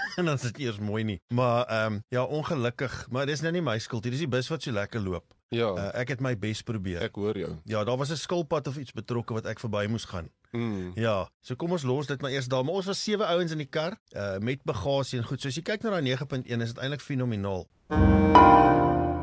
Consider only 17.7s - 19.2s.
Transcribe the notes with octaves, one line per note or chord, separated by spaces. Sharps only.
C2 F2 A2 D#3
E2 C3 D4 F4 G5 B5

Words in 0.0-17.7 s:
en dan is dit eers mooi nie. Maar um ja, ongelukkig, maar dis nou nie my skuld nie. Dis die bus wat so lekker loop. Ja, Uh, ek het my bes probeer. ek hoor jou. Ja, daar was 'n skilpad of iets betrokke wat ek verby moes gaan. Mm. Ja, so kom ons los dit maar eers daar. Maar ons was sewe ouens in die kar uh met bagasie en goed. So as jy kyk na daai 9.1 is dit eintlik fenomenaal.